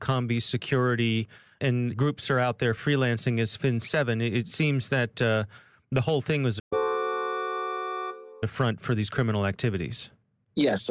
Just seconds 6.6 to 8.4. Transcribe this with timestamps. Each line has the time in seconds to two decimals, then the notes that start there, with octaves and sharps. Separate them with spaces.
6.73 F#4 A4 C5 D6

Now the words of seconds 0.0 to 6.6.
Combi security and groups are out there freelancing as Fin7. It, it seems that uh, the whole thing was